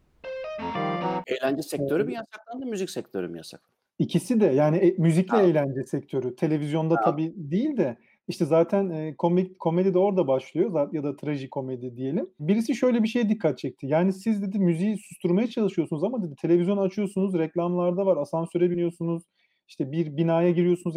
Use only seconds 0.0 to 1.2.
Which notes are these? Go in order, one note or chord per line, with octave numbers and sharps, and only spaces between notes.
C5
D#5
F2 A3 A#5
D#3 F3 G3 D5 F5
E3 F#3 C4 A#5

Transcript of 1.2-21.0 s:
Eğlence sektörü mü yasaklandı, müzik sektörü mü yasaklandı? İkisi de yani e, müzikle ha. eğlence sektörü. Televizyonda ha. tabii değil de işte zaten e, komik komedi de orada başlıyor ya da trajikomedi diyelim. Birisi şöyle bir şeye dikkat çekti. Yani siz dedi müziği susturmaya çalışıyorsunuz ama dedi televizyon açıyorsunuz, reklamlarda var, asansöre biniyorsunuz, işte bir binaya giriyorsunuz.